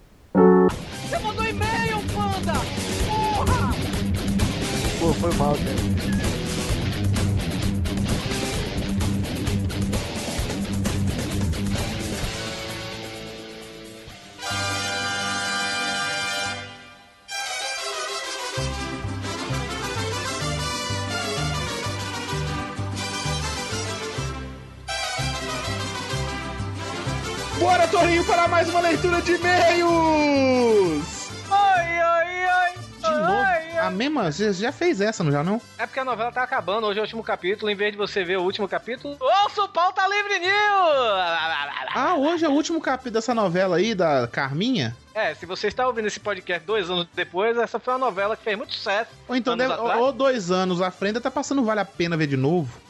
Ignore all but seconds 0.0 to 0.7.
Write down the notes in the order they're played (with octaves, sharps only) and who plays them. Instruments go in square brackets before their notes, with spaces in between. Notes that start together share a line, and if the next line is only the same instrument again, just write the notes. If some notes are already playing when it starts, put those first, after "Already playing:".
[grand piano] F#3 C#4 F#4 A4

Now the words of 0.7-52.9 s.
Você mandou e-mail, panda! Pô, foi mal, cara. Bora, Torinho, para mais uma leitura de e-mails! Oi, oi. De novo? A mesma? Você já fez essa, não já não? É porque a novela tá acabando, hoje é o último capítulo, em vez de você ver o último capítulo, ouça o Pauta Livre News! Ah, hoje é o último capítulo dessa novela aí, da Carminha? É, se você está ouvindo esse podcast dois anos depois, essa foi uma novela que fez muito sucesso. Ou então, deve, ou dois anos à frente, tá passando Vale a Pena ver de novo.